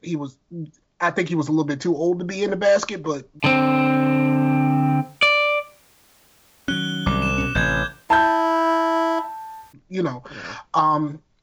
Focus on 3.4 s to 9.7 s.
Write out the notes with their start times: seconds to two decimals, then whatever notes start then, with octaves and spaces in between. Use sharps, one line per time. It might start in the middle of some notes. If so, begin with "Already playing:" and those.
3.44 D3 C4
5.23 D5
6.68 D#3 F#3 C#4 F#6 G7
7.06 C2 D6
7.22 E7
7.38 B2 C#4
7.55 A1 C3 G6 G#6
8.10 E4 A5 G6